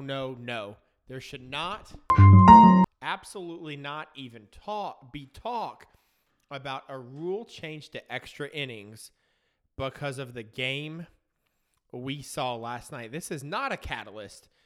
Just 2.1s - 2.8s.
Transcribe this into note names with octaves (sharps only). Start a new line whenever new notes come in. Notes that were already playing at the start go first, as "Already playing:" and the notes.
Already playing: C6
G2
F#3
A3 A#5
F#3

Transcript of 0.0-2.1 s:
no, no. There should not,